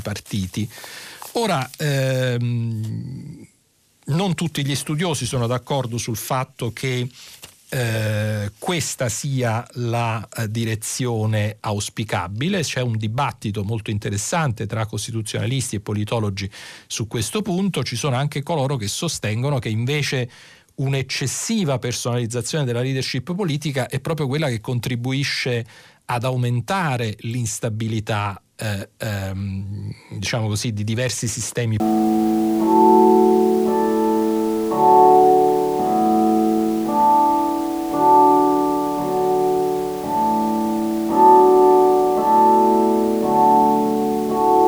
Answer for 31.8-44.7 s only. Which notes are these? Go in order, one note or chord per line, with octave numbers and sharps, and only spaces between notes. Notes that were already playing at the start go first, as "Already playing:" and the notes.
Already playing: A2 E3 B3 E4
F#3 A3 E4
A3 E4 A4 D5
D3 F#3 D4 F#4
A2 E3 B3 E4
E3 B3 D4
D3 F#3 D4
D3 F#3 B3
A2 E3 D4
F#3 B3 D4 A4
B2 A3 E4 D5
D3 F#3 A3 F#4
A2 A3 F#4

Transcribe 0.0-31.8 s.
i partiti. Ora, ehm, non tutti gli studiosi sono d'accordo sul fatto che eh, questa sia la eh, direzione auspicabile. C'è un dibattito molto interessante tra costituzionalisti e politologi su questo punto. Ci sono anche coloro che sostengono che invece un'eccessiva personalizzazione della leadership politica è proprio quella che contribuisce ad aumentare l'instabilità eh, ehm, diciamo così, di diversi sistemi